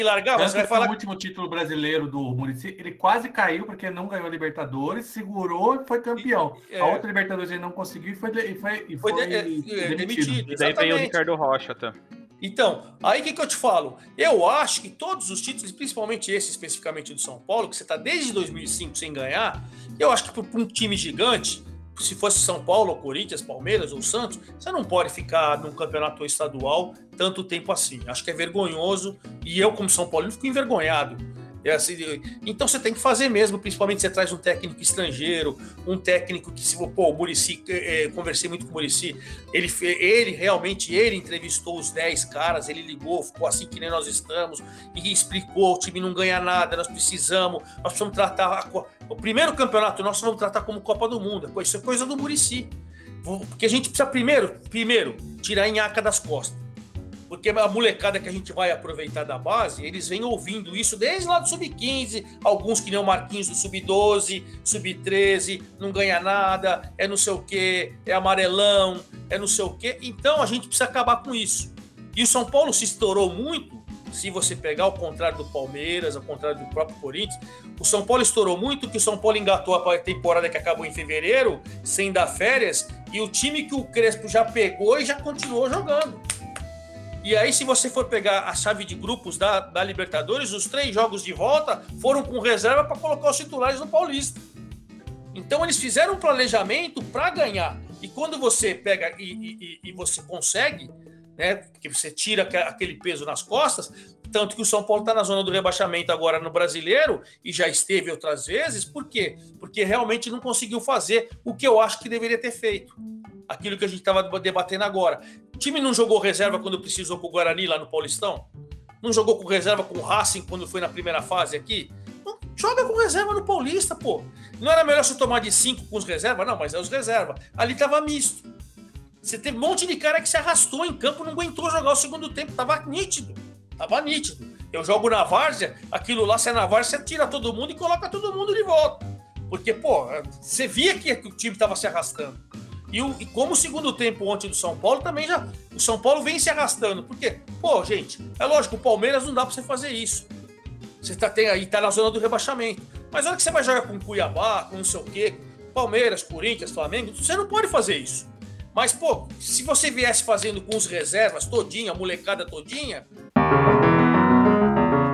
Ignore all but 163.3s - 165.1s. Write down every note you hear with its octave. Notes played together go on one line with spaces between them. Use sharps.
D#2
C#3
E1
E3
B3
F#2
B2
G#3
C#2
E2
C#3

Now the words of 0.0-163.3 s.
que largava, você vai falar. O último título brasileiro do Murici, ele quase caiu porque não ganhou a Libertadores, segurou e foi campeão. É. A outra Libertadores ele não conseguiu e foi, e foi, e foi, foi de, é, é, demitido. E daí veio o Ricardo Rocha, tá? Então, aí o que, que eu te falo? Eu acho que todos os títulos, principalmente esse especificamente do São Paulo, que você está desde 2005 sem ganhar, eu acho que para um time gigante, se fosse São Paulo, Corinthians, Palmeiras ou Santos, você não pode ficar num campeonato estadual tanto tempo assim. Acho que é vergonhoso e eu, como São Paulo, fico envergonhado. É assim, então você tem que fazer mesmo, principalmente você traz um técnico estrangeiro, um técnico que, se pô, o Murici, é, conversei muito com o Murici, ele, ele realmente, ele entrevistou os 10 caras, ele ligou, ficou assim que nem nós estamos, e explicou, o time não ganha nada, nós precisamos, nós precisamos tratar, a, o primeiro campeonato nós vamos tratar como Copa do Mundo, isso é coisa do Murici, porque a gente precisa primeiro, primeiro, tirar a nhaca das costas, porque a molecada que a gente vai aproveitar da base, eles vêm ouvindo isso desde lá do sub-15, alguns que nem o Marquinhos do sub-12, sub-13, não ganha nada, é não sei o que, é amarelão, é não sei o que. Então a gente precisa acabar com isso. E o São Paulo se estourou muito, se você pegar ao contrário do Palmeiras, ao contrário do próprio Corinthians, o São Paulo estourou muito que o São Paulo engatou a temporada que acabou em fevereiro, sem dar férias, e o time que o Crespo já pegou e já continuou jogando. E aí, se você for pegar a chave de grupos da, da Libertadores, os três jogos de volta foram com reserva para colocar os titulares no Paulista. Então, eles fizeram um planejamento para ganhar. E quando você pega e, e, e você consegue, né, que você tira aquele peso nas costas, tanto que o São Paulo está na zona do rebaixamento agora no brasileiro e já esteve outras vezes, por quê? Porque realmente não conseguiu fazer o que eu acho que deveria ter feito aquilo que a gente estava debatendo agora. O time não jogou reserva quando precisou com o Guarani lá no Paulistão? Não jogou com reserva com o Racing quando foi na primeira fase aqui? Joga com reserva no Paulista, pô. Não era melhor você tomar de cinco com os reservas? Não, mas é os reserva. Ali tava misto. Você teve um monte de cara que se arrastou em campo, não aguentou jogar o segundo tempo, tava nítido. Tava nítido. Eu jogo na várzea, aquilo lá, você é na várzea, você tira todo mundo e coloca todo mundo de volta. Porque, pô, você via que o time tava se arrastando. E, o, e como o segundo tempo ontem do São Paulo também já. O São Paulo vem se arrastando. Porque, pô, gente, é lógico, o Palmeiras não dá pra você fazer isso. Você tá, tem aí, tá na zona do rebaixamento. Mas na hora que você vai jogar com Cuiabá, com não sei o quê, Palmeiras, Corinthians, Flamengo, você não pode fazer isso. Mas, pô, se você viesse fazendo com os reservas todinha, a molecada todinha,